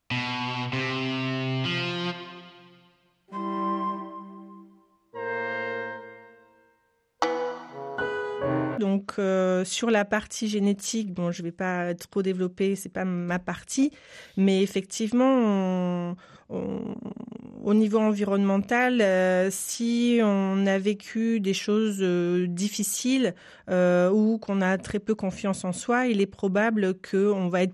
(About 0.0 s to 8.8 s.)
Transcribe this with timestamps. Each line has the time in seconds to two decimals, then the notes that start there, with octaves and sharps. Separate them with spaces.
0.11 B2
0.73 C3
1.65 F3
3.33 G3 E4 C6
5.15 A2 A#3 A#4 C5 A#5
7.22 E3 B3 B4
7.69 C#3
7.98 G#4 B4 F#6
8.41 C3 D#3 A3 C#5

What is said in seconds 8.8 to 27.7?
Donc euh, sur la partie génétique, bon, je vais pas trop développer, c'est pas ma partie, mais effectivement, on- on- au niveau environnemental, euh, si on a vécu des choses euh, difficiles euh, ou qu'on a très peu confiance en soi, il est probable qu'on va être